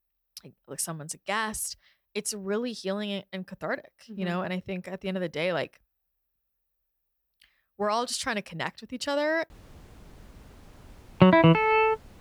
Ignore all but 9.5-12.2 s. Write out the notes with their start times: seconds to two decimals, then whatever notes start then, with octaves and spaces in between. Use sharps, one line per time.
11.22 F#3
11.33 E4
11.44 E3
11.55 A4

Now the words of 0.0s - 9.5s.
like, like someone's a guest. It's really healing and cathartic, you know? And I think at the end of the day, like, we're all just trying to connect with each other.